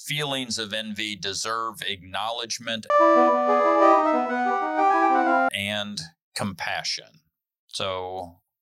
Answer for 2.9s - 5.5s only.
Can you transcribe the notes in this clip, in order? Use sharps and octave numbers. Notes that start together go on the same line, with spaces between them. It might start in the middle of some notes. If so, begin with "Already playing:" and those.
Already playing: D5
E4
B3
B3
G#4
E4
G4 D#5
D#4
E5
B3
B3 F#5
G4
D#4
G4 G5
E4 G#5
G5
C4 F#5
C4 F5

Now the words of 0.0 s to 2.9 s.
feelings of envy deserve acknowledgement